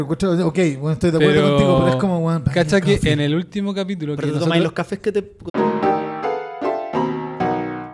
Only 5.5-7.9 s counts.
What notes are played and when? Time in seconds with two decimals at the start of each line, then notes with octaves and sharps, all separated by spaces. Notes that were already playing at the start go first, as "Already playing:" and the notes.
5.54 G#1 A2 D3 F#3 G#3 A#4
5.82 A1 D#3 D4 G4 G5 E6
6.23 G#4 A4 B4 F5 F#5
6.61 D4 F4 G4 A4 E5 C6
6.93 D#2 B2 C4 A#5 B5
7.40 B1 D#3 D#4 F#4 F#5